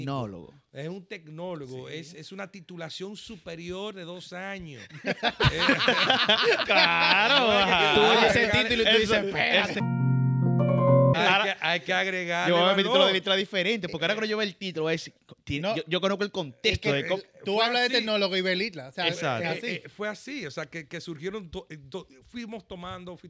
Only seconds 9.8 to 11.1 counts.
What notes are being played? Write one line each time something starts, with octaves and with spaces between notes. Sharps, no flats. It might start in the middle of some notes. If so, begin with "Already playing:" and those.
Already playing: C3 F3 A#3 A#4
C3
F3 A#3
D5
C#5
C5
C3 B4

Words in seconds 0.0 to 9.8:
tecnólogo. Es un tecnólogo. Es, es una titulación superior de dos años. Claro. Tú oyes que- título y tú dices, espérate.